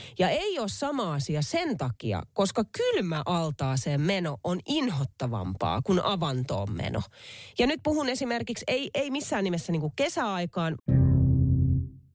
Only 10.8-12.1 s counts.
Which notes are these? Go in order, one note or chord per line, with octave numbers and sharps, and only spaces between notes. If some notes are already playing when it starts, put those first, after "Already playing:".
F#1 E2 C3 G3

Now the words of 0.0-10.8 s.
Ja ei ole sama asia sen takia, koska kylmäaltaaseen meno on inhottavampaa kuin avantoon meno. Ja nyt puhun esimerkiksi ei, ei missään nimessä niin kesäaikaan,